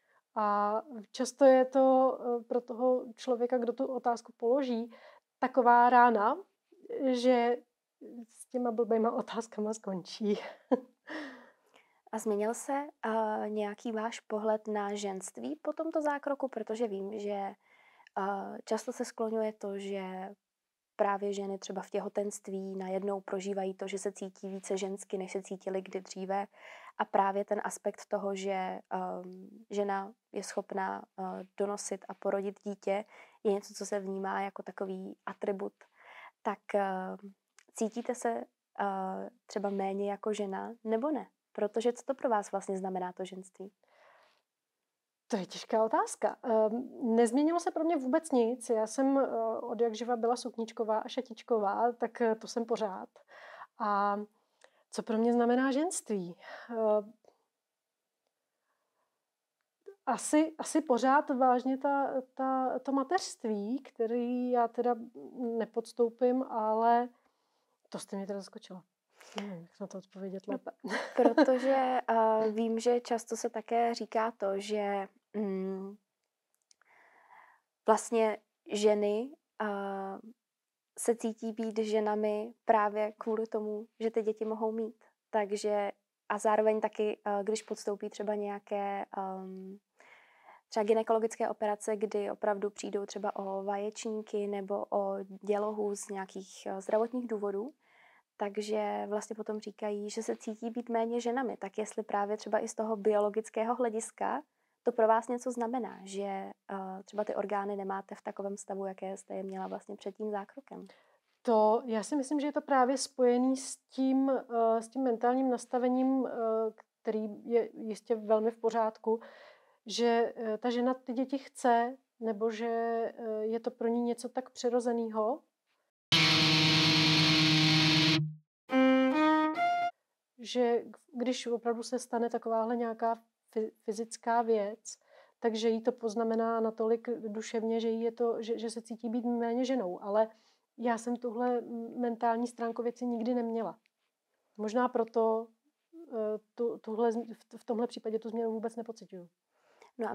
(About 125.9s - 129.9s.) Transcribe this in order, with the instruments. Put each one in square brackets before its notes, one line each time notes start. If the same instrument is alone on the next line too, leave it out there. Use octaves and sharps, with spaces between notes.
[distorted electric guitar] D#3 E3
[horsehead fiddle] C4
D#4
F5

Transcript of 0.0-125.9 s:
A často je to eh, pro toho člověka, kdo tu otázku položí, taková rána, že s těma blbýma otázkama skončí. A změnil se uh, nějaký váš pohled na ženství po tomto zákroku? Protože vím, že uh, často se skloňuje to, že právě ženy třeba v těhotenství najednou prožívají to, že se cítí více žensky, než se cítili kdy dříve. A právě ten aspekt toho, že um, žena je schopná uh, donosit a porodit dítě, je něco, co se vnímá jako takový atribut. Tak uh, cítíte se uh, třeba méně jako žena, nebo ne? Protože co to pro vás vlastně znamená to ženství? To je těžká otázka. Ehm, nezměnilo se pro mě vůbec nic. Já jsem eh, od jak živa byla sukničková a šatičková, tak to jsem pořád. A co pro mě znamená ženství? Asi, asi pořád vážně ta, ta, to mateřství, který já teda nepodstoupím, ale to jste mě teda zaskočila. Nevím, jak na to odpovědět lépe. Protože uh, vím, že často se také říká to, že mm, vlastně ženy uh, se cítí být ženami právě kvůli tomu, že ty děti mohou mít. Takže a zároveň taky, uh, když podstoupí třeba nějaké um, třeba gynekologické operace, kdy opravdu přijdou třeba o vaječníky nebo o dělohu z nějakých uh, zdravotních důvodů, takže vlastně potom říkají, že se cítí být méně ženami. Tak jestli právě třeba i z toho biologického hlediska to pro vás něco znamená, že uh, třeba ty orgány nemáte v takovém stavu, jaké jste je měla vlastně před tím zákrokem? To, já si myslím, že je to právě spojený s tím, uh, s tím mentálním nastavením, který je jistě velmi v pořádku, že uh, ta žena ty děti chce, nebo že uh, je to pro ní něco tak přirozeného,